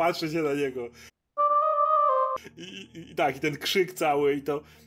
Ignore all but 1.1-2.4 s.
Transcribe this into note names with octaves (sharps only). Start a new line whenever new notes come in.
D5
D5
D#5
D5
D#5
D5
C5